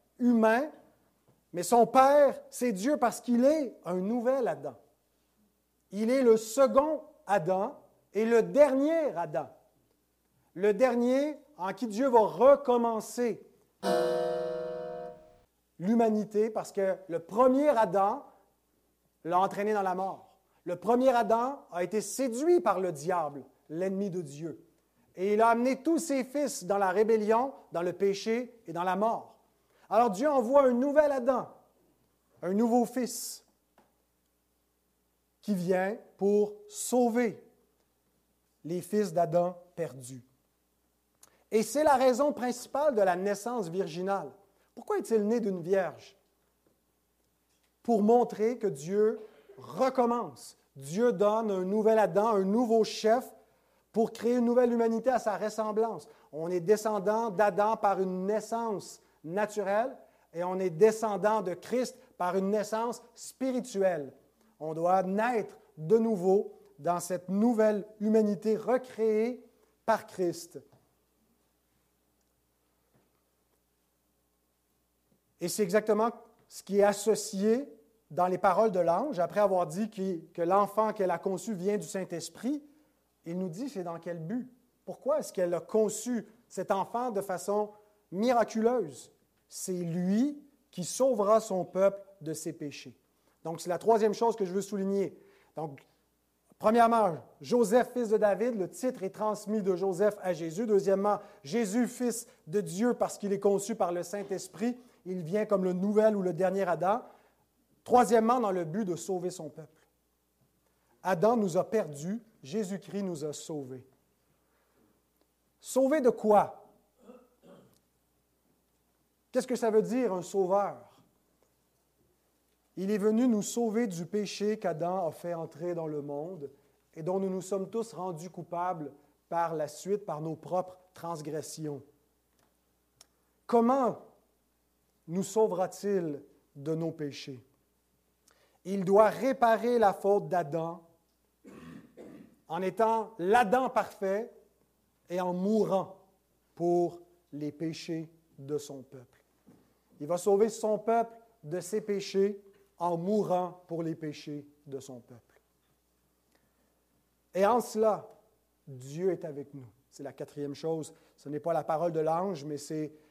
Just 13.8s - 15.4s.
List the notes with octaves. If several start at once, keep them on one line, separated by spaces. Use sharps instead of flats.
E3 F#3 A#3 D#4 F4 F#4